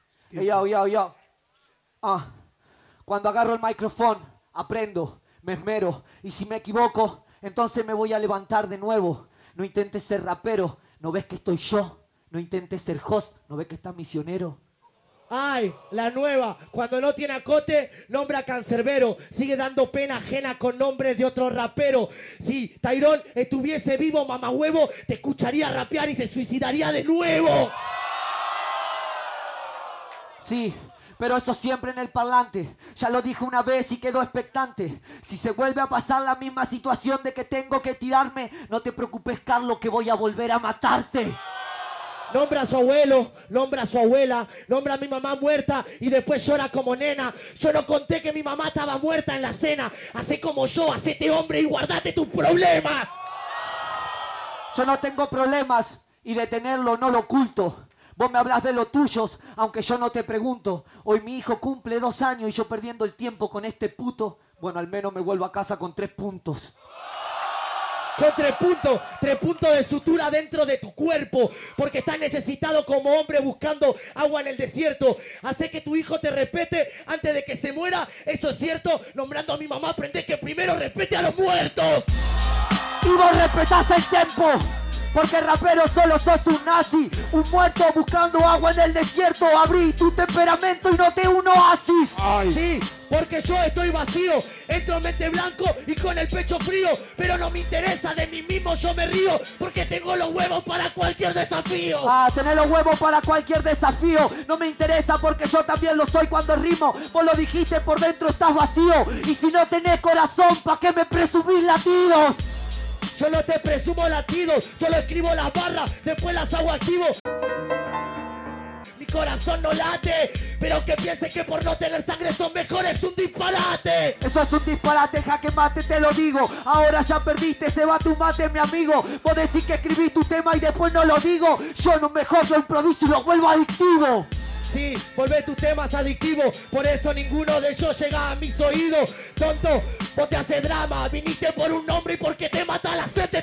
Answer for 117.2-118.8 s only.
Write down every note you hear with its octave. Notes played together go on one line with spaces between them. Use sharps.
D#2 B4 D#5
C5
B4 D#5
D#3
C5 E5
D#2
A5 C6
D#2
D#2